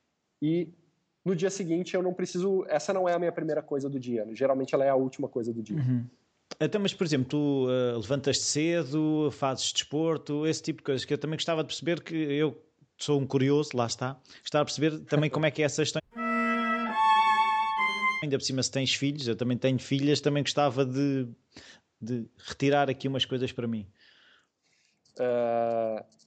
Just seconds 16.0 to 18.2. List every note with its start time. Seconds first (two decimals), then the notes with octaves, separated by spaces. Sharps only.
16.17 A#3 E5
16.90 A5 C#6
17.78 C6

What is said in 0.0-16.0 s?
E no dia seguinte eu não preciso, essa não é a minha primeira coisa do dia, geralmente ela é a última coisa do dia. Então, mas por exemplo, tu eh, levantas-te cedo, fazes desporto, esse tipo de coisas que eu também gostava de perceber que eu sou um curioso, lá está, gostava de perceber também como é que é essa gestão,